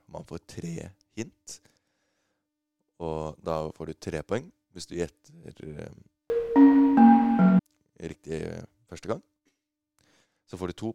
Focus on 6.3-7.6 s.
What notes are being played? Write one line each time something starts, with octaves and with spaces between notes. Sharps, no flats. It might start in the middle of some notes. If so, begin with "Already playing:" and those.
Already playing: A#4
C#4
A#3
F#3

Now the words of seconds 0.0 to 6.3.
Man får tre hint, og da får du tre poeng hvis du gjetter